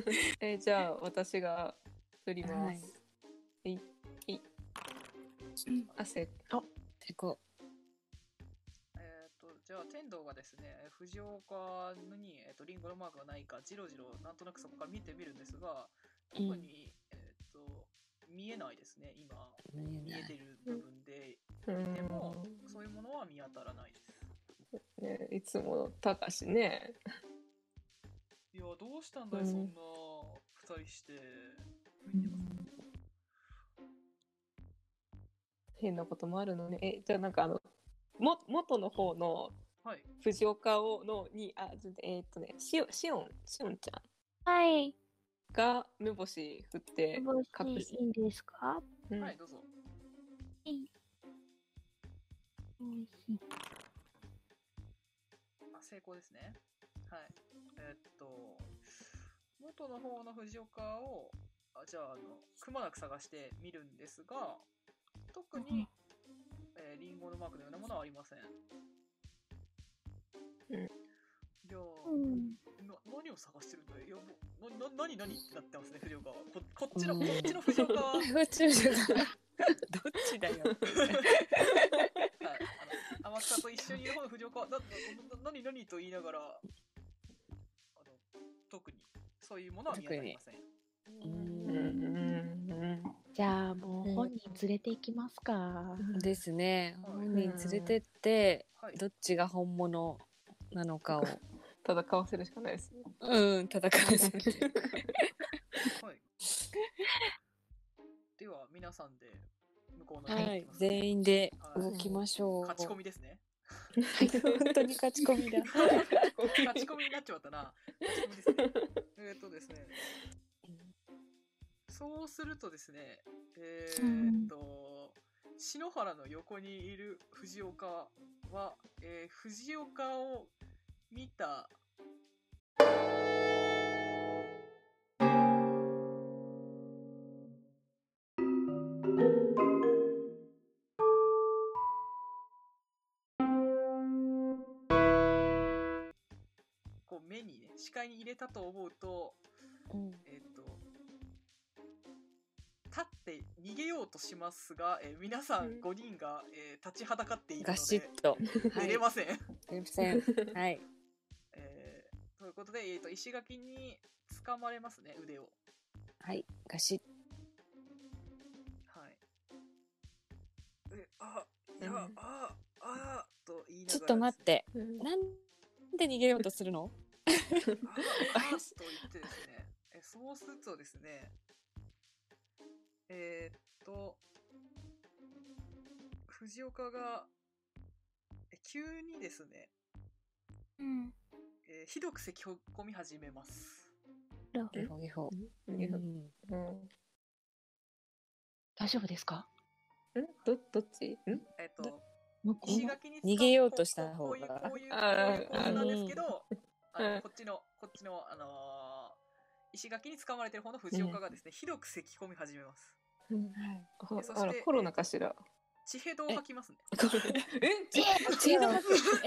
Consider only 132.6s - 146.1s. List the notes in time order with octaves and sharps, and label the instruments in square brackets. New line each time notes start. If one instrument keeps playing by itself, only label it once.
[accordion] G#2 B2 E3 [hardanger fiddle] A4 [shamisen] D5
[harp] C#3 A#3 G4 C5 G#5 D6
[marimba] C4 F4 F#4
D#3
C4 F#4 G4
E3 A#3 B3 G#4 A#4 B4
C#4 F4 G4 D#5 C6
A#4
[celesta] A4 A5 D6
B5
[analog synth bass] C4
[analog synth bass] D1 [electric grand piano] E4 B4 C#6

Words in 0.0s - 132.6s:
えじゃあ私が振ります。い。い。い。汗てこえっ、と、じゃあ、天童がですね、藤岡に、えー、とリンゴのマークがないか、じろじろなんとなくそこから見てみるんですが、特に、えっ、と、見えないですね、今、見えてる部分で、うんでも、そういうものは見当たらないです。ね、いつものたかしね。いや、どうしたんだい、うんそんな二人して。見てます変なこともあるのね。えじゃあなんかあのも元の方のはい。藤岡をのにあえーっとねしおしおんしおんちゃんはい。が目星振ってもしいいんですか？うんはい、どうぞ。おいしい。あ、成功ですね。はい。えっと、元の方の藤岡を、あじゃあ、あの、くまなく探してみるんですが、特に、えーリンゴのマークのようなものはありません。うんいやー、うん。な何を探してるんだい？いやもうなな何何ってなってますね藤岡は。ここっちのこっちの藤岡は、 どっちだよ。あの天草と一緒にいる方の藤岡はななな何何と言いながらあの特にそういうものは見当たりませんじゃあもう本人連れて行きますか。ですね。はい本人連れてって、はい。どっちが本物なのかを、戦わせるしかないですね。うん、戦わせて。はい。では、皆さんで向こうの方はい全員で動きましょう。勝ち込みですね。本当に勝ち込みだ。勝ち込みになっちまったな。勝ち込みですね。えっとですね。そうするとですね、えーっと、篠原の横にいる藤岡は、えー藤岡を見た